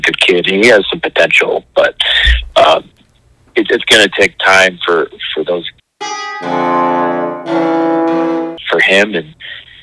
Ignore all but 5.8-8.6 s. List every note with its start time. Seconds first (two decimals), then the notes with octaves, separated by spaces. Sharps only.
6.01 G4 G#4
6.42 F2 D3 G#3
7.46 D3 E3 F3 C#4
8.07 F2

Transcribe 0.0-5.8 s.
good kid. He has some potential, but um, it, it's going to take time for for those